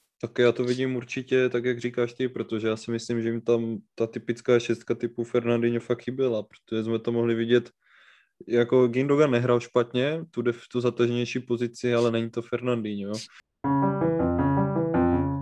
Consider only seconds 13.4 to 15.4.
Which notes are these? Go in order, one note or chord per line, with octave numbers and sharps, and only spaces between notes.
C#3
G3
E3
F2
C#3
G3
E3
F2
C#3